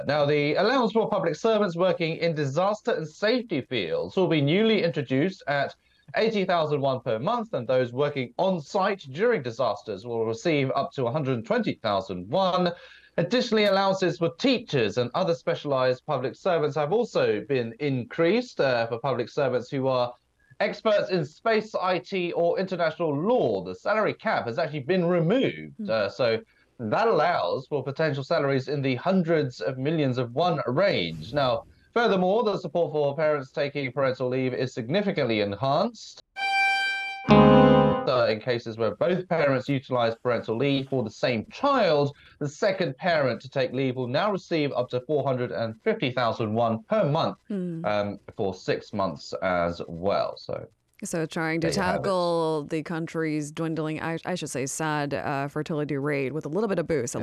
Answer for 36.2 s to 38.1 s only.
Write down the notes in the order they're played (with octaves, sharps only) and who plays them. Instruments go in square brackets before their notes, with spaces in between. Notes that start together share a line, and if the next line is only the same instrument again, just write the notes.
[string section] G5
[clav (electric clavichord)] D2 G#3 [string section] B3 C4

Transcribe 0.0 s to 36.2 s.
Now, the allowance for public servants working in disaster and safety fields will be newly introduced at 80,000 won per month, and those working on site during disasters will receive up to 120,000 won. Additionally, allowances for teachers and other specialized public servants have also been increased uh, for public servants who are experts in space, IT, or international law. The salary cap has actually been removed. Mm. Uh, so that allows for potential salaries in the hundreds of millions of won range. Now, Furthermore, the support for parents taking parental leave is significantly enhanced.